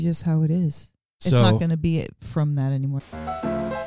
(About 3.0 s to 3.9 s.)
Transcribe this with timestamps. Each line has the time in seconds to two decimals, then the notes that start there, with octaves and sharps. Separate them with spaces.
3.13 D#2
3.27 E5 F#5 E6
3.43 D2 C#3 F3 A3 E5
3.71 C5 E5 G#5